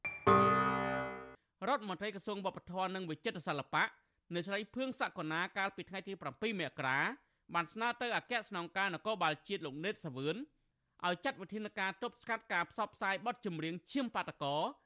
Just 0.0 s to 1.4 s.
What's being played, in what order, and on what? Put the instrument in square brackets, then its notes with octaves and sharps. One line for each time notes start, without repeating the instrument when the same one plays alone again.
[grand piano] D7
[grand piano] C2 [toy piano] G4 A4 D#6